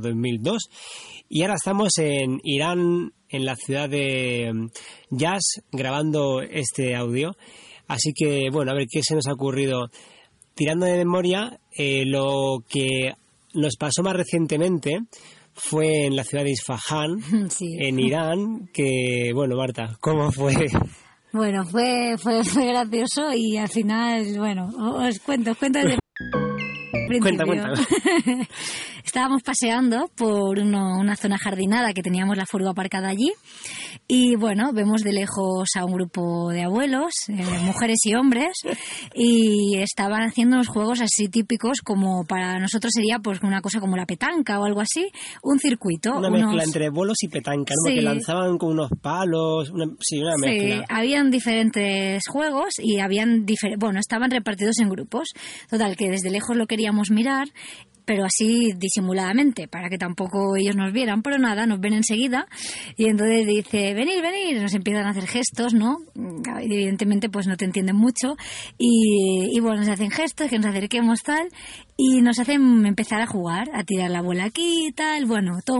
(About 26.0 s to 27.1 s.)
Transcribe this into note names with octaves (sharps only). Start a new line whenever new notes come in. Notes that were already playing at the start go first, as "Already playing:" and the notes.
B1 G#6
C#2 D3 G#3 B4 C#6 G6
C7 E7
E7
C2 A#2 D5 C#7 D7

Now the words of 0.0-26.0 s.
2002. Y ahora estamos en Irán, en la ciudad de Jazz, grabando este audio. Así que, bueno, a ver qué se nos ha ocurrido. Tirando de memoria, eh, lo que nos pasó más recientemente fue en la ciudad de Isfahan, Sí. en Irán, que, bueno, Marta, ¿cómo fue? Bueno, fue, fue, fue gracioso y al final, bueno, os cuento, os cuento desde el